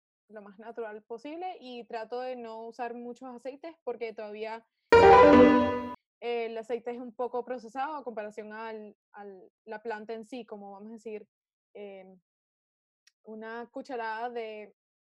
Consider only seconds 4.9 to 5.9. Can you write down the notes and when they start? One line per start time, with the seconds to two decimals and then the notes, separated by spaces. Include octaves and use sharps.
4.92 A#4
5.03 G4
5.13 B4
5.23 D4
5.33 B3